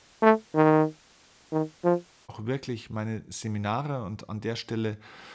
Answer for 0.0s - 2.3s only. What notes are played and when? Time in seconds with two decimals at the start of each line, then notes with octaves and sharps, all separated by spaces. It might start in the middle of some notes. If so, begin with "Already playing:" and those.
0.22 A3
0.55 D#3
1.52 D#3
1.84 F3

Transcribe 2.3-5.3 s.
auch wirklich meine Seminare und an der Stelle